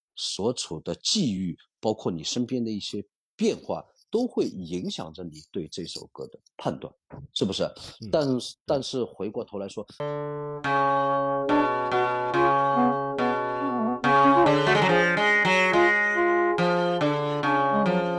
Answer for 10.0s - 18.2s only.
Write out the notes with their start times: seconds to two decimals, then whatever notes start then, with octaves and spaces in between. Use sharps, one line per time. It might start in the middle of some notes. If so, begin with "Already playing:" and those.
Already playing: D3
10.64 C#3
11.49 B2 D4
11.92 B2 F#4
12.33 C#3 F4
12.76 B3
13.18 B2 B3
13.61 C#4
13.71 B3
13.80 A3
13.89 B3
14.04 C#3 B3
14.25 C#4
14.36 F4
14.45 D3 D4
14.67 A3 F#4
14.75 G#3
14.82 F#3
14.89 F3 G#4
15.17 G#3
15.45 F#3
15.73 G#3 F4
16.16 F4
16.58 F3
17.01 D3
17.43 C#3 D4
17.73 G#3
17.86 F3 F#3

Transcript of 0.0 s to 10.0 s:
所处的际遇，包括你身边的一些变化，都会影响着你对这首歌的判断，是不是？嗯但是但是回过头来说，